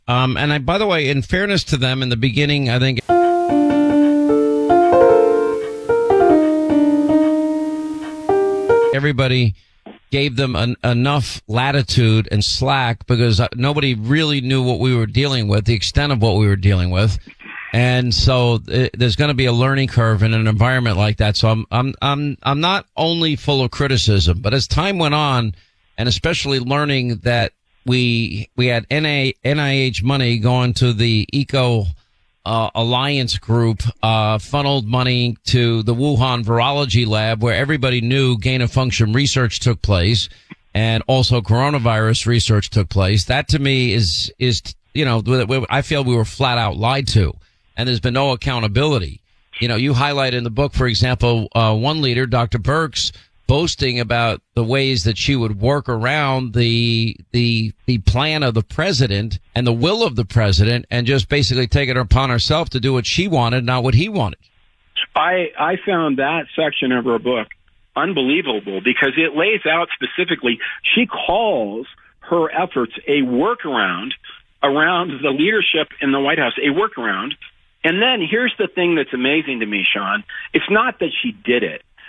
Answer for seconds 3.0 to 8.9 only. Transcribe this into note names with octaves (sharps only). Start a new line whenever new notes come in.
F4
D4
D4
D4
A4
F4
C5
A#4
A4
A#4
G4
F4
D#4
D4
D#4
G4
A#4